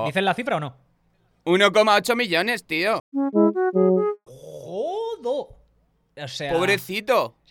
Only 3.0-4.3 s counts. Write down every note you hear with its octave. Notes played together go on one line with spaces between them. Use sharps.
C#4
G#3 E4
F#4
F#3 G#4
G#4